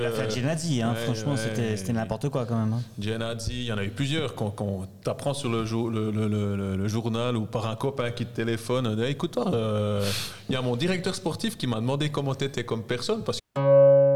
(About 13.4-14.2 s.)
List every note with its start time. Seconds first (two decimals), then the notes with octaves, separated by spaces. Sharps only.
13.56 C#3